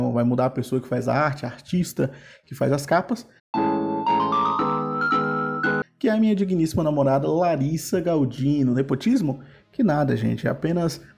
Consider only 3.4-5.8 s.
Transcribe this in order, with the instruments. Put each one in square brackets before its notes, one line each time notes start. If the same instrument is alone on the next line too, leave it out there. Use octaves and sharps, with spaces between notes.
[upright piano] A2 E3 G#3 C#4 [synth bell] A5
[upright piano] A2 E3 G#3 C#4 [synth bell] A#5
[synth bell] C6
D6
D#6
[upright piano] D#3 G#3 B3 [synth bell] E6
[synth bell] F6
[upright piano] D#3 G#3 B3 [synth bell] E6
[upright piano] D#3 G#3 B3 [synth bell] F#6